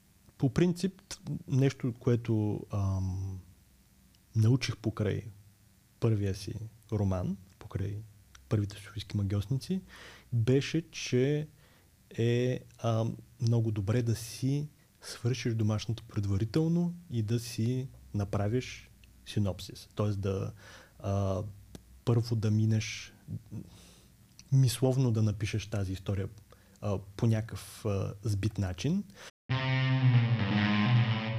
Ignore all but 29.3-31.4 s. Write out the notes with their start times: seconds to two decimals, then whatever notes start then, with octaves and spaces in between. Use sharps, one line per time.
29.50 C3
30.01 B2
30.13 A#2
30.26 A2
30.39 G2
30.51 G#2
30.85 B2
30.93 A#2
31.02 A2